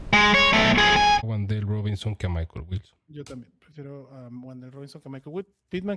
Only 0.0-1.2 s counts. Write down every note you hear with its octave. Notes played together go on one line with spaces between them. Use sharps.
G#3
C#5
B1 A3
F3 G#4
G#5